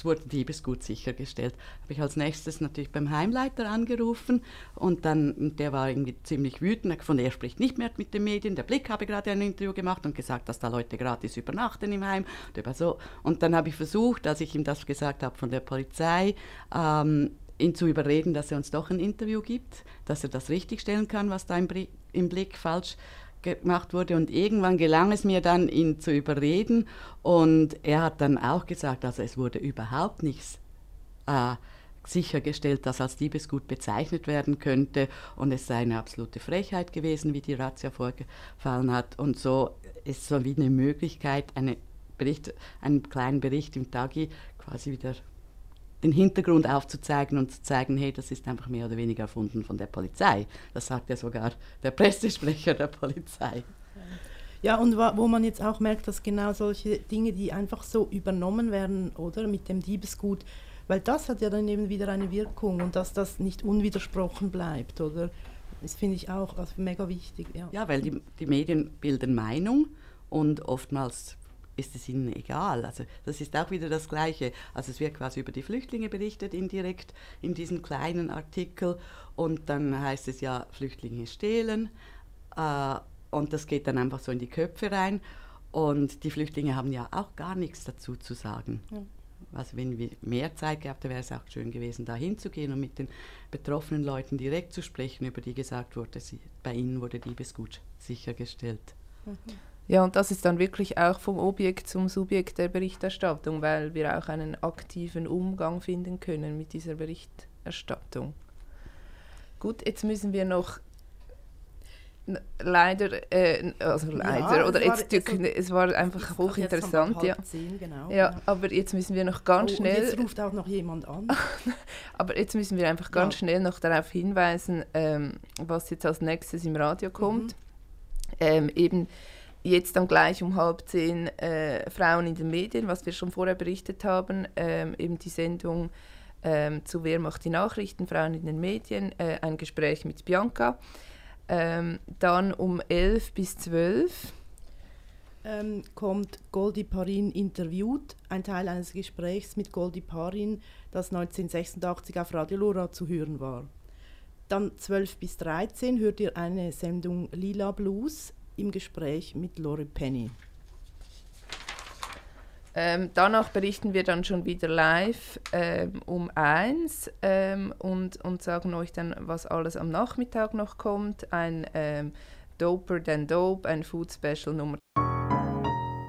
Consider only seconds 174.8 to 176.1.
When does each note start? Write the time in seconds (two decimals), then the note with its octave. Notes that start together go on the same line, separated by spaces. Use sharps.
174.96 E1 C#6
175.30 D#2 C#3 G#3 B5
175.64 E1 A#5